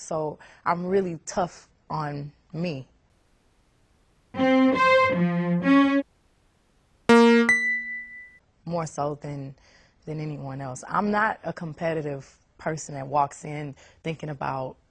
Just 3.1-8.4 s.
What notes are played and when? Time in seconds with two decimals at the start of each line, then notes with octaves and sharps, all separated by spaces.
4.39 C4
4.76 C5
5.15 F3
5.64 C#4
7.09 A#3
7.49 B6